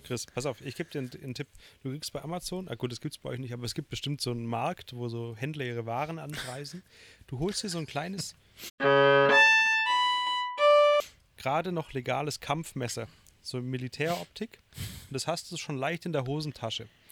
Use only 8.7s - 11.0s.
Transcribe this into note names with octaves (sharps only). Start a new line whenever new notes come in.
C#3
A5
B5
D5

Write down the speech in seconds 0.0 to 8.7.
Chris, pass auf, ich gebe dir einen, einen Tipp. Du kriegst bei Amazon, ah gut, das gibt es bei euch nicht, aber es gibt bestimmt so einen Markt, wo so Händler ihre Waren anpreisen. Du holst dir so ein kleines,